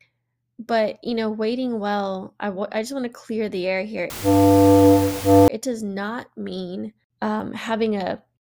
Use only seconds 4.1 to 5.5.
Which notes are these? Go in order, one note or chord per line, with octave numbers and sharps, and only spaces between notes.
G2
G2